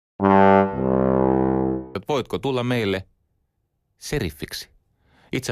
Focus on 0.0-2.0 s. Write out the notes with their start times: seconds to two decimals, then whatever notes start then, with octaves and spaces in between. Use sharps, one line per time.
0.20 G2
0.73 C2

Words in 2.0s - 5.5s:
että voitko tulla meille seriffiksi. Itse